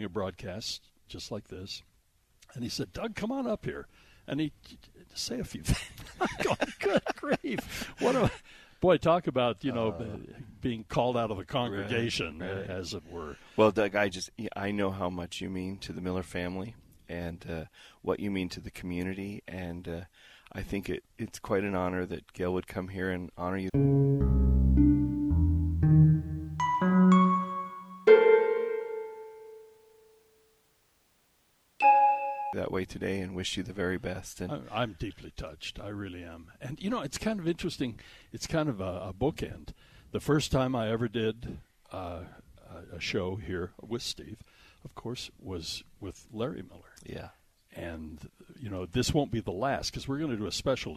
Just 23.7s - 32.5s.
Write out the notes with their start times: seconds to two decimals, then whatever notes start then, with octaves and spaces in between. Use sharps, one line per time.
23.74 C#3
24.21 C2
24.77 D4
25.30 E2
25.83 D#3
26.60 B5
26.82 F#3
27.12 C#6
28.07 A4 A#4 C5
31.80 C#5 G#5 E7